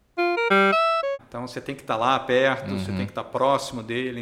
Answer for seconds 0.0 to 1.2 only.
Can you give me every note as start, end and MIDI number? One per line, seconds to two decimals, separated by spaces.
0.18 0.36 65
0.37 0.47 70
0.50 0.71 55
0.72 1.00 76
1.03 1.17 73